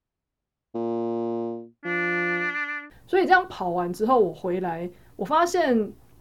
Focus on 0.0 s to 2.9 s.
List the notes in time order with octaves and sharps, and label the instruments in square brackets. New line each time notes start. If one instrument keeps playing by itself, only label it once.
[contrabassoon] A#2
[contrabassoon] F3 [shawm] D4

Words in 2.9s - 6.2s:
所以这样跑完之后，我回来，我发现